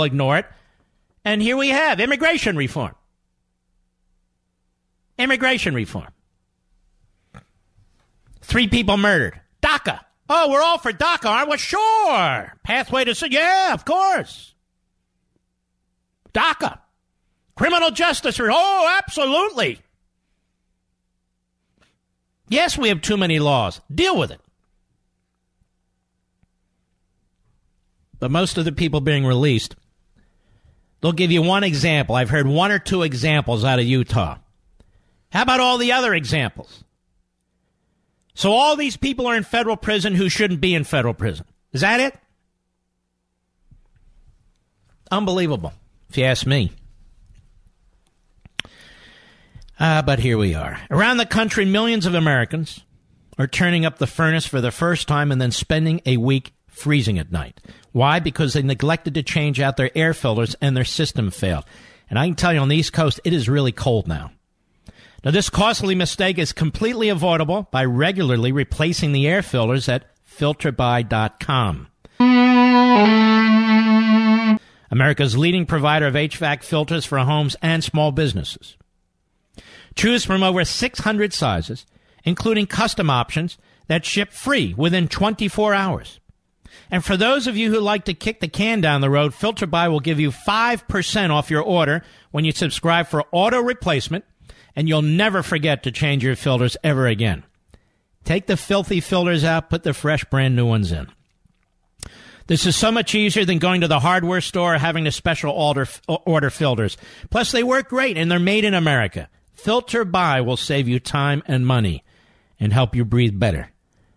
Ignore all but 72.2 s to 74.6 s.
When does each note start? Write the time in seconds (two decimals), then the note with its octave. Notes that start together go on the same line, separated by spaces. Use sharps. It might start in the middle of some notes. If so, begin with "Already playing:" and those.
Already playing: B3
72.95 G#3
73.05 A3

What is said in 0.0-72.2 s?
ignore it. And here we have immigration reform. Immigration reform. Three people murdered. DACA. Oh, we're all for DACA, aren't we? Sure. Pathway to, yeah, of course. DACA. Criminal justice. Oh, absolutely. Yes, we have too many laws. Deal with it. But most of the people being released, they'll give you one example. I've heard one or two examples out of Utah. How about all the other examples? So all these people are in federal prison who shouldn't be in federal prison. Is that it? Unbelievable, if you ask me. Ah, but here we are. Around the country, millions of Americans are turning up the furnace for the first time and then spending a week freezing at night. Why? Because they neglected to change out their air filters and their system failed. And I can tell you on the East Coast, it is really cold now. Now, this costly mistake is completely avoidable by regularly replacing the air filters at filterbuy.com,